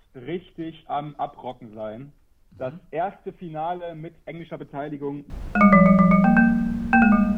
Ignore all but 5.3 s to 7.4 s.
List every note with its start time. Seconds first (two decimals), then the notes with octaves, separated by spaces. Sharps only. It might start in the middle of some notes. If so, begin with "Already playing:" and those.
5.55 G#3
5.61 G3
5.73 F3
5.86 G3
5.99 F3
6.11 G3
6.24 A#3
6.37 A#3
6.93 A#3
7.02 G#3
7.12 G3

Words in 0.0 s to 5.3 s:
richtig am Abrocken sein. Das mhm. erste Finale mit englischer Beteiligung